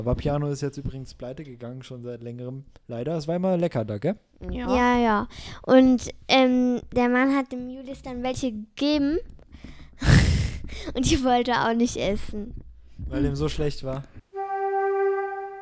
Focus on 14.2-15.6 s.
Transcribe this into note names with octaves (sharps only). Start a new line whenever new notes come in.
G4